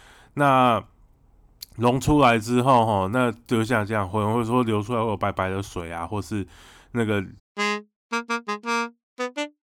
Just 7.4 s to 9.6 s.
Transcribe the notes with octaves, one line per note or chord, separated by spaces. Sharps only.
G#3
A#3
A#3
G#3
A#3
B3
D4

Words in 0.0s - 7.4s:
那溶出来之后，哈，那就像这样，或者说流出来会有白白的水啊，或是那个